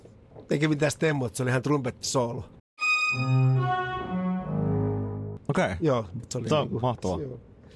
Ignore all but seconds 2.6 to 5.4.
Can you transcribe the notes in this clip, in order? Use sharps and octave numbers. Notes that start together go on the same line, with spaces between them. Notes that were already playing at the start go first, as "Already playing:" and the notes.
D#6
C3
F#4
F#3
G#1